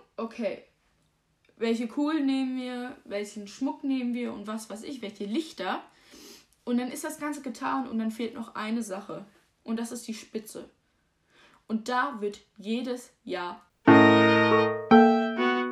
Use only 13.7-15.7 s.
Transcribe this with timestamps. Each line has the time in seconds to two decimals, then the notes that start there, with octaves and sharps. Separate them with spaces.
13.88 A2 C#4 A#4 D#5
14.51 A4 C#6
14.91 A#3 A4 E5 G5
15.37 B3 F#4